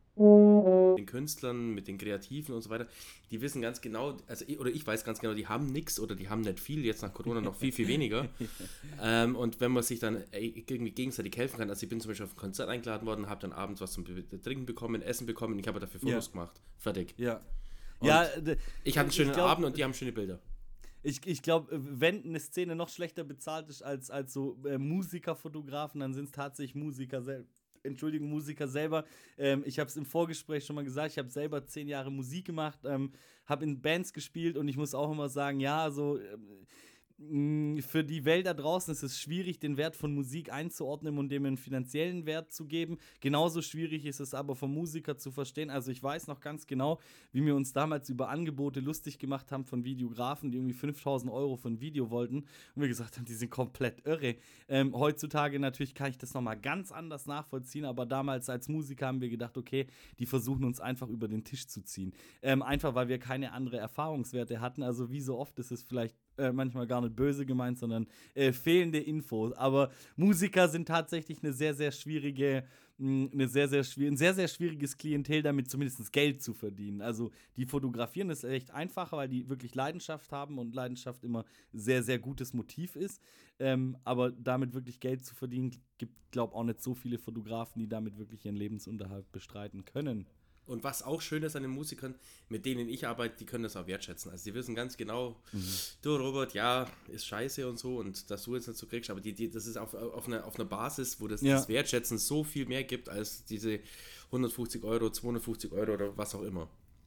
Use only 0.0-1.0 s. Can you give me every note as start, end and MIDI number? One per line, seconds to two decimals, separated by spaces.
0.19 0.58 56
0.61 0.90 54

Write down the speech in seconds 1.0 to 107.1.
den Künstlern, mit den Kreativen und so weiter. Die wissen ganz genau, also oder ich weiß ganz genau, die haben nichts oder die haben nicht viel. Jetzt nach Corona noch viel viel weniger. ähm, und wenn man sich dann irgendwie gegenseitig helfen kann, also ich bin zum Beispiel auf ein Konzert eingeladen worden, habe dann abends was zum Trinken bekommen, Essen bekommen. Ich habe dafür Fotos ja. gemacht. Fertig. Ja. Und ja, ich hatte einen schönen glaub, Abend und die haben schöne Bilder. Ich, ich glaube, wenn eine Szene noch schlechter bezahlt ist als, als so äh, Musikerfotografen, dann sind es tatsächlich Musiker selbst. Entschuldigung, Musiker selber. Ähm, ich habe es im Vorgespräch schon mal gesagt, ich habe selber zehn Jahre Musik gemacht, ähm, habe in Bands gespielt und ich muss auch immer sagen, ja, so. Ähm, für die Welt da draußen ist es schwierig, den Wert von Musik einzuordnen und dem einen finanziellen Wert zu geben. Genauso schwierig ist es aber vom Musiker zu verstehen. Also ich weiß noch ganz genau, wie wir uns damals über Angebote lustig gemacht haben von Videografen, die irgendwie 5000 Euro für ein Video wollten und wir gesagt haben, die sind komplett irre. Ähm, heutzutage natürlich kann ich das nochmal ganz anders nachvollziehen, aber damals als Musiker haben wir gedacht, okay, die versuchen uns einfach über den Tisch zu ziehen. Ähm, einfach weil wir keine andere Erfahrungswerte hatten. Also wie so oft ist es vielleicht äh, manchmal gar nicht böse gemeint, sondern äh, fehlende Infos. Aber Musiker sind tatsächlich eine sehr, sehr schwierige, mh, eine sehr, sehr ein sehr, sehr schwieriges Klientel, damit zumindest Geld zu verdienen. Also die fotografieren ist echt einfacher, weil die wirklich Leidenschaft haben und Leidenschaft immer sehr, sehr gutes Motiv ist. Ähm, aber damit wirklich Geld zu verdienen, gibt, glaube ich, auch nicht so viele Fotografen, die damit wirklich ihren Lebensunterhalt bestreiten können. Und was auch schön ist an den Musikern, mit denen ich arbeite, die können das auch wertschätzen. Also die wissen ganz genau, mhm. du Robert, ja, ist scheiße und so und dass du jetzt nicht so kriegst, aber die, die, das ist auf, auf, einer, auf einer Basis, wo das, ja. das Wertschätzen so viel mehr gibt als diese 150 Euro, 250 Euro oder was auch immer.